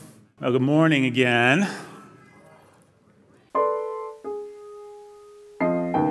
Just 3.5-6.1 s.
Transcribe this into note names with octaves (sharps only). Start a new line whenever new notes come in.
A4 B4 D5 C6
G#4
F2 F3 D#5 C7
F#1 D#2 B3 G5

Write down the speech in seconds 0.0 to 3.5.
Well, good morning again.